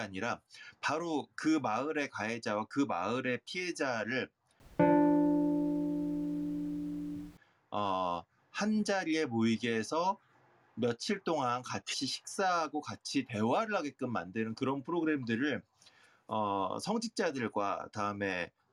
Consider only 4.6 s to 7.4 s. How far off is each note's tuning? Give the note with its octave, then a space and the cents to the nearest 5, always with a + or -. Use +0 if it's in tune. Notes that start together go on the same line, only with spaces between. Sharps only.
F3 -25 D4 +0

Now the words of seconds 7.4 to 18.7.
어, 한 자리에 모이게 해서 며칠 동안 같이 식사하고 같이 대화를 하게끔 만드는 그런 프로그램들을 어, 성직자들과 다음에